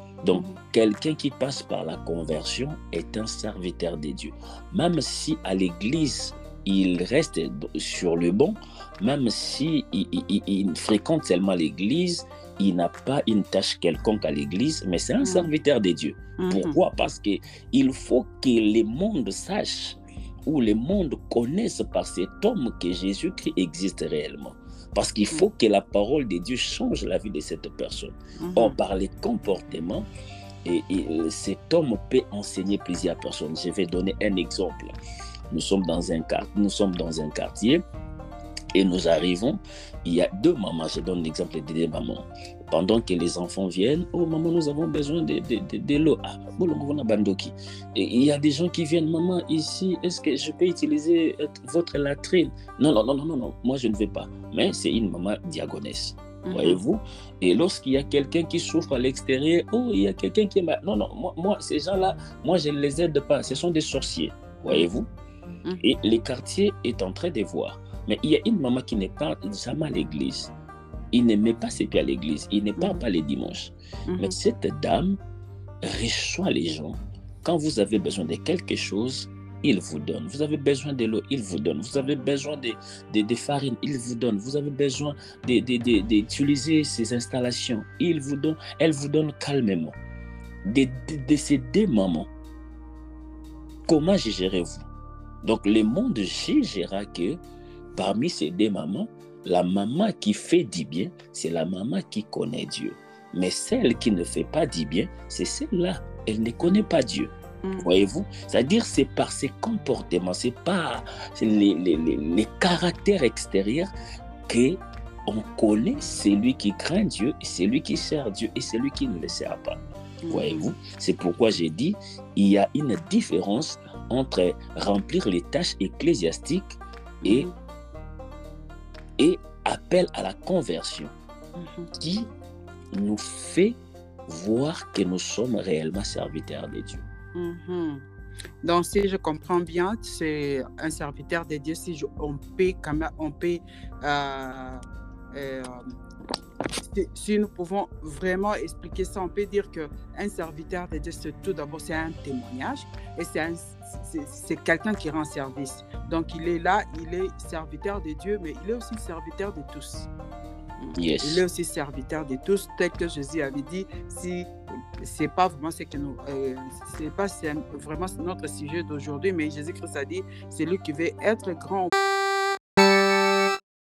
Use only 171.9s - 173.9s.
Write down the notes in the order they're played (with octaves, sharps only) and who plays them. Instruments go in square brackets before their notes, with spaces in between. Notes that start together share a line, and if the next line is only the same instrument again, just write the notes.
[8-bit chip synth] G4
[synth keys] G3 A5 C#7 [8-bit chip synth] G4 E6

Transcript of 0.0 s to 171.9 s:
Donc, Mhm. quelqu'un qui passe par la conversion est un serviteur de Dieu. Même si à l'église, il reste sur le banc, même si il, il- il- il fréquente seulement l'église, il n'a pas une tâche quelconque à l'église, mais c'est un Mhm. serviteur de Dieu. Mhm. Pourquoi? Parce que il faut que le monde sache ou le monde connaisse par cet homme que Jésus-Christ existe réellement. Parce qu'il faut que la parole de Dieu change la vie de cette personne. Mhm. Or, par les comportements, et, et cet homme peut enseigner plusieurs personnes. Je vais donner un exemple. Nous sommes dans un, quart- nous sommes dans un quartier et nous arrivons. Il y a deux mamans. Je donne l'exemple de deux mamans. Pendant que les enfants viennent, oh maman, nous avons besoin de, de, de, de l'eau. Ah, bandoki. Et il y a des gens qui viennent, maman, ici, est-ce que je peux utiliser votre latrine? Non, non, non, non, non, non, moi je ne vais pas. Mais c'est une maman diagonesse Mhm. voyez-vous? Et lorsqu'il y a quelqu'un qui souffre à l'extérieur, oh, il y a quelqu'un qui est mal. Non, non, moi, moi ces gens-là, moi, je ne les aide pas. Ce sont des sorciers, voyez-vous? Mhm. Et les quartiers est en train de voir. Mais il y a une maman qui n'est pas jamais à l'église. Il ne met pas ses pieds à l'église. Il ne part Mhm. pas les dimanches. Mhm. Mais cette dame reçoit les gens. Quand vous avez besoin de quelque chose, il vous donne. Vous avez besoin de l'eau, il vous donne. Vous avez besoin de, de, de farine, il vous donne. Vous avez besoin de- de- de- d'utiliser ces installations, il vous donne. Elle vous donne calmement. De, de- ces deux mamans, comment jugerez-vous Donc le monde jugera que parmi ces deux mamans, la maman qui fait du bien, c'est la maman qui connaît Dieu. Mais celle qui ne fait pas du bien, c'est celle-là. Elle ne connaît pas Dieu. Mhm. Voyez-vous? C'est-à-dire, c'est par ses comportements, c'est par les, les, les, les caractères extérieurs que on connaît celui qui craint Dieu, et celui qui sert Dieu et celui qui ne le sert pas. Mhm. Voyez-vous? C'est pourquoi j'ai dit, il y a une différence entre remplir les tâches ecclésiastiques et, Mhm. et appel à la conversion Mhm. qui nous fait voir que nous sommes réellement serviteurs de Dieu. Mhm. Donc, si je comprends bien, c'est un serviteur de Dieu. Si je- on peut, quand même, on peut, euh, euh, si, nous pouvons vraiment expliquer ça, on peut dire que un serviteur de Dieu, c'est tout d'abord, c'est un témoignage et c'est quelqu'un qui rend service. Donc, il est là, il est serviteur de Dieu, mais il est aussi serviteur de tous. Yes. Il est aussi serviteur de tous, tel que Jésus avait dit, si c'est pas vraiment ce que nous, euh, c'est pas vraiment notre sujet d'aujourd'hui, mais Jésus-Christ a dit, c'est lui qui veut être grand au